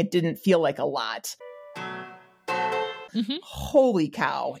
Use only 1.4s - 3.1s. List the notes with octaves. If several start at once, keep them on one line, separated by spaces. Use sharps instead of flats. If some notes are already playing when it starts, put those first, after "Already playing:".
Already playing: B4 D5
B2 F#3 A3
B2 F#3 A3 A4 C5
A4 C5